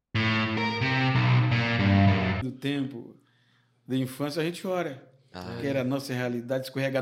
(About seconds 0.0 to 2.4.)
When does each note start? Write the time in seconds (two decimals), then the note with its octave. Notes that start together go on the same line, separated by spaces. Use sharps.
0.15 A2
0.57 A#4
0.81 C3
1.15 B1
1.51 A#2
1.79 G2
2.07 F#2